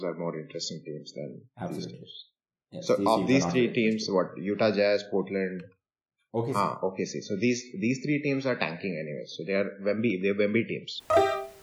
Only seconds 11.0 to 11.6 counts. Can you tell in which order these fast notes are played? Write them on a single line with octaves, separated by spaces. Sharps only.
D#5 E5 G4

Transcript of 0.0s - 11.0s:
are more interesting teams than these Absolutely. teams. yes, So these of these three teams, what Utah Jazz, Portland, Okay, ah, okay, see. So these these three teams are tanking anyway. So they are Wemby, they're Wemby teams.